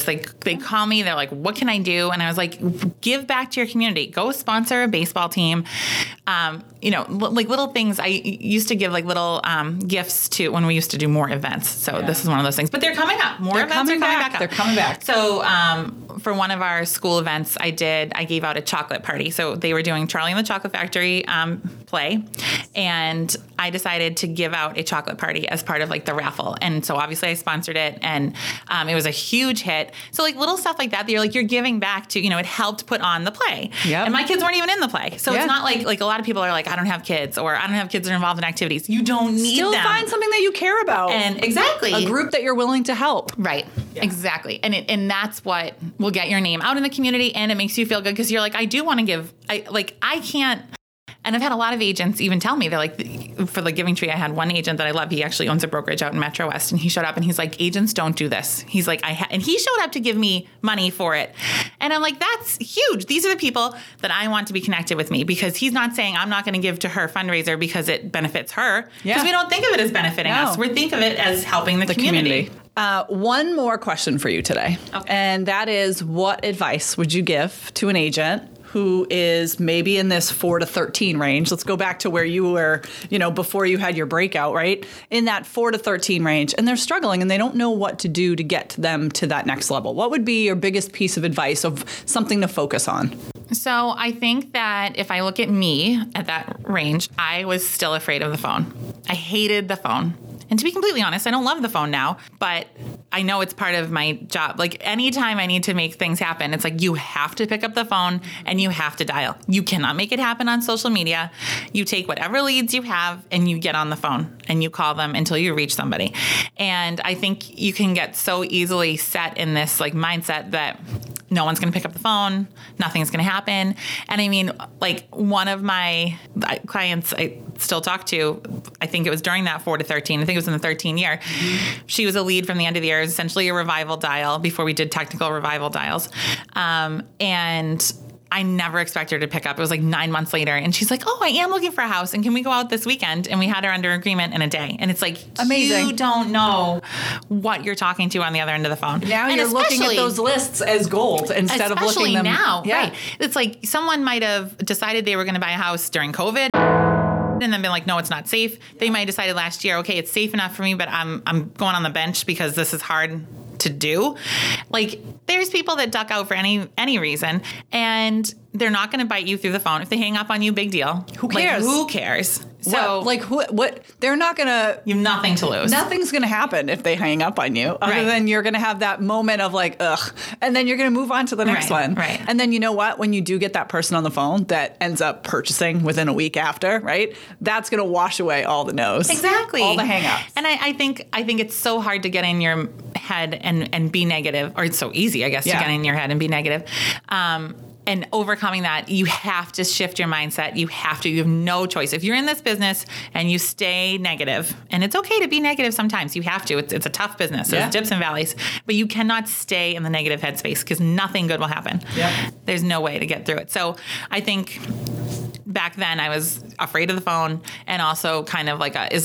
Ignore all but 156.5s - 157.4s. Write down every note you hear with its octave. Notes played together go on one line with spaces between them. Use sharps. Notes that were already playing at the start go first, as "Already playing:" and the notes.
E2 G#2 E3 G#3 A3